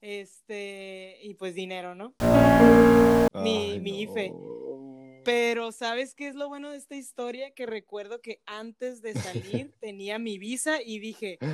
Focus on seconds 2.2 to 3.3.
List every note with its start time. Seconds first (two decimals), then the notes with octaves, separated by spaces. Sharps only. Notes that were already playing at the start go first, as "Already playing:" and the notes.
Already playing: A#1
2.34 C#4
2.60 A#3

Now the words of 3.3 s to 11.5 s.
Mi, mi no. IFE. Pero ¿sabes qué es lo bueno de esta historia? Que recuerdo que antes de salir tenía mi visa y dije,